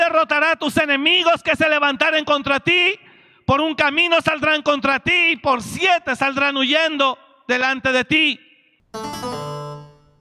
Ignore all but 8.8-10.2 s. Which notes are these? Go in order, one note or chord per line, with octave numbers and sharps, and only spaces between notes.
A3
D4
E4
B3
D3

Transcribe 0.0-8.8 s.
derrotará a tus enemigos que se levantaren contra ti. Por un camino saldrán contra ti y por siete saldrán huyendo delante de ti.